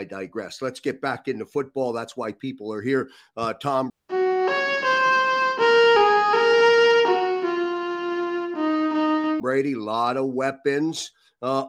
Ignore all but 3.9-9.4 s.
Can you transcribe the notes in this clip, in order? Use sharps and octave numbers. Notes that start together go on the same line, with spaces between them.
F#4
C#5
C5
A#4
G#4
A#4
F#4
F4
D#4
D#4